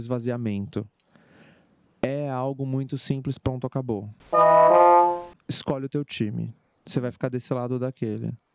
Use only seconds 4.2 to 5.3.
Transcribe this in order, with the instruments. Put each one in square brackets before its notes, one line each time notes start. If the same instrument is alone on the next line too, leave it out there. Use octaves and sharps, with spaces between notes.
[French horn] E3 [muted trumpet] D#5
[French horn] F3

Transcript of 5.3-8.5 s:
Escolhe o teu time. Você vai ficar desse lado ou daquele.